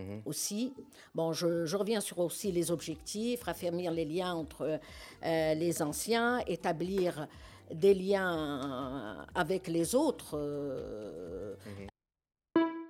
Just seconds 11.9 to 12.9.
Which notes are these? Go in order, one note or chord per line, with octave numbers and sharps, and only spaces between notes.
E4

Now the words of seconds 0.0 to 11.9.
aussi. Bon, je, reviens sur aussi les objectifs, raffermir les liens entre les anciens, établir des liens avec les autres euh, mhm.